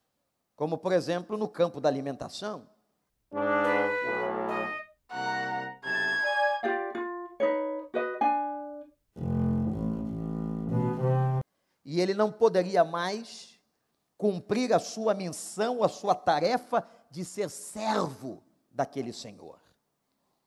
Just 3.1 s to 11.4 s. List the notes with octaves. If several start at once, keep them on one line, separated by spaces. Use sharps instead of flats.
G#2 D4
B4
B1 A2
D#5
C2 A#3 F#5 A#5
B1 C3 A5 G#6
D5 G#5
F4 G4 D5 F5
F4
D#4 B4 C#5
F#4 B4 D#5
D4 G#5
F1
A1
A1
B2
C3